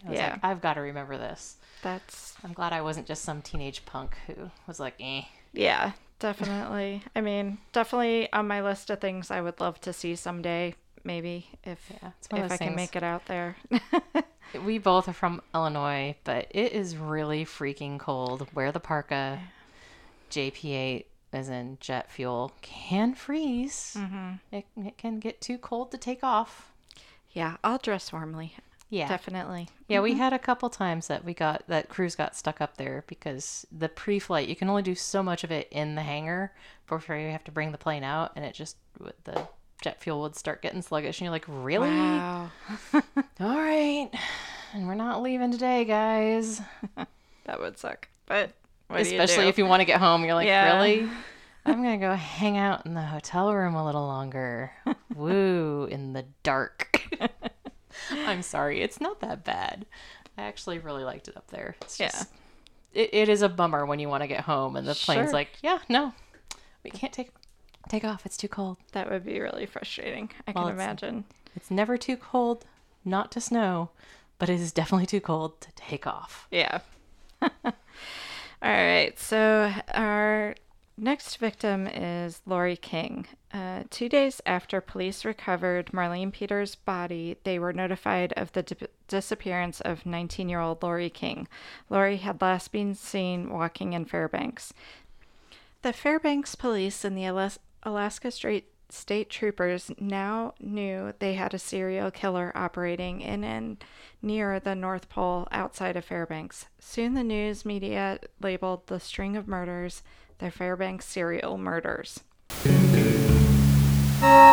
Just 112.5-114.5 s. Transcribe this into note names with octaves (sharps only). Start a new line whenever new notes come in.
C#3 F#3
A2 C#3
C#2
C#4 A#5 E6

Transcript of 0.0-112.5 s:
I was Yeah. like, I've got to remember this. That's I'm glad I wasn't just some teenage punk who was like, eh. yeah, definitely. I mean, definitely on my list of things I would love to see someday. Maybe if Yeah, it's one of if I can make it out there. We both are from Illinois, but it is really freaking cold. Wear the parka. JP8, as in jet fuel, can freeze. Mm-hmm. It, it can get too cold to take off. yeah, I'll dress warmly. Yeah. Definitely. Yeah, we had a couple times that we got that crews got stuck up there because the pre-flight you can only do so much of it in the hangar before you have to bring the plane out, and it just the jet fuel would start getting sluggish, and you're like, really? Wow. All right, and we're not leaving today, guys. That would suck. But what Especially if you want to get home, you're like, Yeah. really? I'm gonna go hang out in the hotel room a little longer. Woo, in the dark. I'm sorry, it's not that bad. I actually really liked it up there. It's Yeah. just, it, it is a bummer when you want to get home and the plane's like, yeah, no, we can't take take off. It's too cold. That would be really frustrating. I Well, can it's- imagine. It's never too cold not to snow, but it is definitely too cold to take off. Yeah. All right. So our next victim is Lori King. Uh, two days after police recovered Marlene Peters' body, they were notified of the di- disappearance of 19 year old Lori King. Lori had last been seen walking in Fairbanks. The Fairbanks police and the Alas- Alaska State State troopers now knew they had a serial killer operating in and near the North Pole outside of Fairbanks. Soon the news media labeled the string of murders the Fairbanks serial murders.